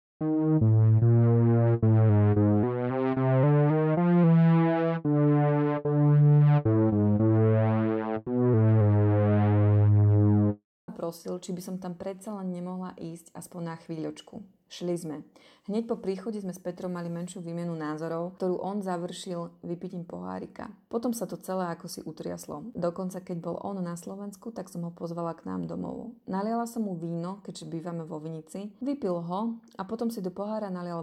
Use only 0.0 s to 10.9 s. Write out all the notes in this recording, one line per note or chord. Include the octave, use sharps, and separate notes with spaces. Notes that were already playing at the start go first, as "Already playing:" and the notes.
D#3
A2
A#2
A2
G#2
G#2
B2
C3
C3
D3
D#3
F3
E3
D3
D3
A2
G#2
A2
B2
A2
G#2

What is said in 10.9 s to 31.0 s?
prosil, či by som tam predsa len nemohla ísť aspoň na chvíľočku. Šli sme. Hneď po príchode sme s Petrom mali menšiu výmenu názorov, ktorú on završil vypitím pohárika. Potom sa to celé ako si utriaslo. Dokonca keď bol on na Slovensku, tak som ho pozvala k nám domov. Naliala som mu víno, keďže bývame vo Vinici, vypil ho a potom si do pohára nalial